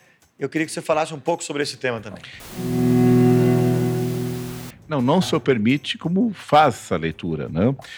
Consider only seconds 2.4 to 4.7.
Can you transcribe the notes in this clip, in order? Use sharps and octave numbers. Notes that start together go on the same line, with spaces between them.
E2 B2 F#3